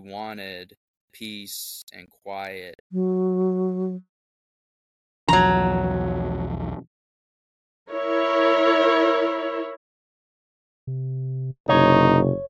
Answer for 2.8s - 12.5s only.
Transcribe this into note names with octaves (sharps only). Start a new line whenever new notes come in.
F#3
B1 E2 F3 F#3 A#5
E4 A#4 C#5
C3
F#1 C3 D#4 C#5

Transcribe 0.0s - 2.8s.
wanted peace and quiet